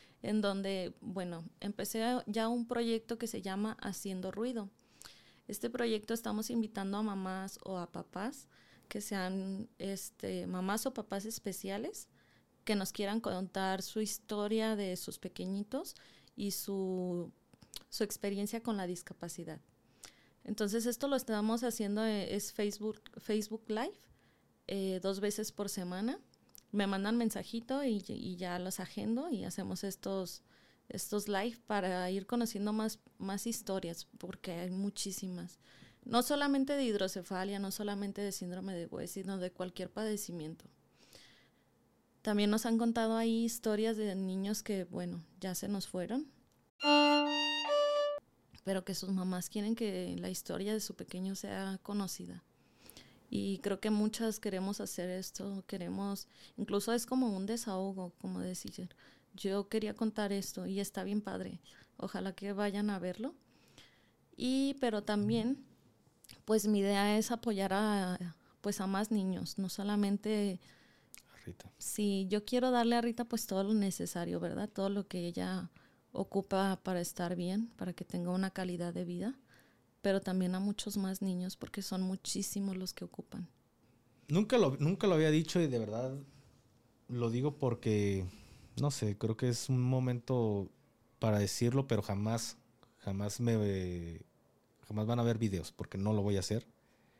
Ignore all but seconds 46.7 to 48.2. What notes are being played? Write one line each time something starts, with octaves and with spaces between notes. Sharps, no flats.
D4 F6
A#5
D5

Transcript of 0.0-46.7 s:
en donde, bueno, empecé ya un proyecto que se llama Haciendo Ruido. Este proyecto estamos invitando a mamás o a papás que sean este, mamás o papás especiales que nos quieran contar su historia de sus pequeñitos y su su experiencia con la discapacidad. Entonces esto lo estamos haciendo, eh, es Facebook, Facebook Live, eh, dos veces por semana. Me mandan mensajito y, ya los agendo y hacemos estos, estos live para ir conociendo más, más historias, porque hay muchísimas. No solamente de hidrocefalia, no solamente de síndrome de West, sino de cualquier padecimiento. También nos han contado ahí historias de niños que, bueno, ya se nos fueron,